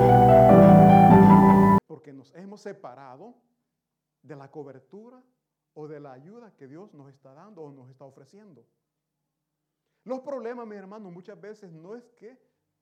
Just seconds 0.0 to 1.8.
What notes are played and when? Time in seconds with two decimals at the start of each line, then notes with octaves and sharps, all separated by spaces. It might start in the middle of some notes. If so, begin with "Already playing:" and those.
Already playing: C2 B2 G3 B3 G5
0.09 F#5
0.29 E5
0.49 A1 G2 E3 G3 D5
0.69 F#5
0.89 G5
1.10 A1 G2 E3 G3 A5
1.30 B5
1.50 B5